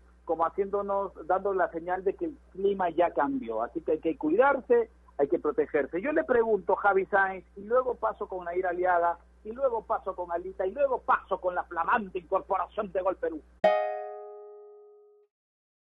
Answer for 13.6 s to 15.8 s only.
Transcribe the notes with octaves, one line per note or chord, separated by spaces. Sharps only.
G#4 D#5 F5 F#5